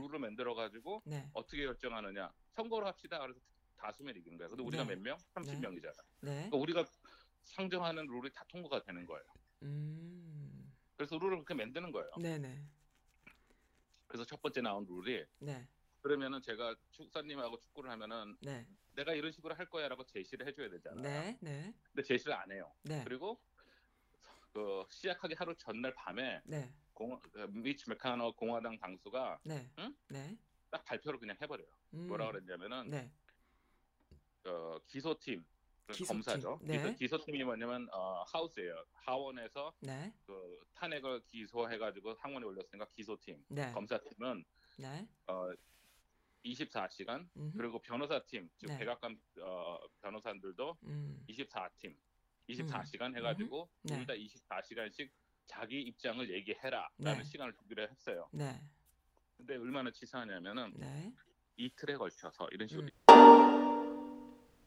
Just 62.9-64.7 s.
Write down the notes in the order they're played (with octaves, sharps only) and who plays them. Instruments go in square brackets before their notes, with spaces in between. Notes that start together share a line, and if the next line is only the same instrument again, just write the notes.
[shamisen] B3 D4 A#4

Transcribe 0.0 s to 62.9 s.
룰을 만들어 가지고 네. 어떻게 결정하느냐 선거를 합시다 그래서 다수면 이기는 거야 근데 우리가 네. 몇 명? 30명이잖아 네. 그러니까 우리가 상정하는 룰이 다 통과가 되는 거예요 음. 그래서 룰을 그렇게 만드는 거예요 네, 네. 그래서 첫 번째 나온 룰이 네. 그러면은 제가 축사님하고 축구를 하면은 네. 내가 이런 식으로 할 거야라고 제시를 해줘야 되잖아요. 네. 네. 근데 제시를 안 해요. 네. 그리고 그 시작하기 하루 전날 밤에 네. 공, 그 미치 메카너 공화당 당수가 네. 응? 네. 딱 발표를 그냥 해버려요. 음. 뭐라 그랬냐면은 네. 어, 기소팀 그 기소팀. 검사죠. 네. 기소, 팀이 뭐냐면 어, 하우스예요. 하원에서 네. 그 탄핵을 기소해가지고 상원에 올렸으니까 기소팀. 네. 검사팀은 네. 어, 24시간 음흠. 그리고 변호사 팀 즉 네. 백악관 어, 변호사들도 음. 24팀 24시간 해가지고 네. 둘다 24시간씩 자기 입장을 얘기해라라는 네. 시간을 주기로 했어요. 네. 근데 얼마나 치사하냐면은 네. 이틀에 걸쳐서 이런 식으로 음.